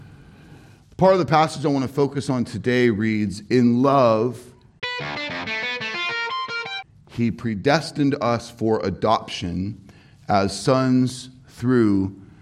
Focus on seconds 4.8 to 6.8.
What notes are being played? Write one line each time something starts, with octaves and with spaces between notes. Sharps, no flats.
B4
D2
D4
F2
A3
B3
A3
F4
A#4
C6
A#4
G5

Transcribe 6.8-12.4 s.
he predestined us for adoption as sons through